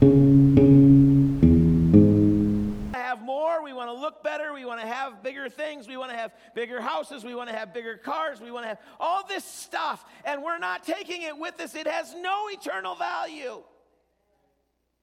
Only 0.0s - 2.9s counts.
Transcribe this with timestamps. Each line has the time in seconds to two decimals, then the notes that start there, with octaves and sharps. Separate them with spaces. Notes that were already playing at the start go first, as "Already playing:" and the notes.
0.02 C#3
0.57 C#3
1.43 E2
1.94 G#2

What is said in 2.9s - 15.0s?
to have more. We want to look better. We want to have bigger things. We want to have bigger houses. We want to have bigger cars. We want to have all this stuff, and we're not taking it with us. It has no eternal value.